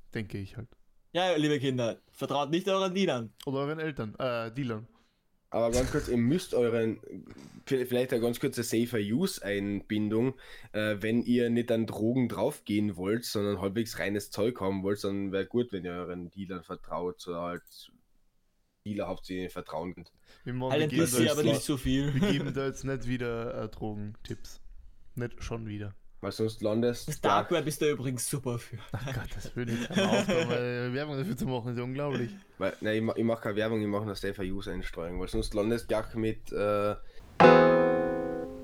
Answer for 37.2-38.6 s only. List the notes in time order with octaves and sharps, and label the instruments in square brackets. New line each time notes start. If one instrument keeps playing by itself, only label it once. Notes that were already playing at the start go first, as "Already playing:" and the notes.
[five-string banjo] E3 B3 [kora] C4 F#4 G#4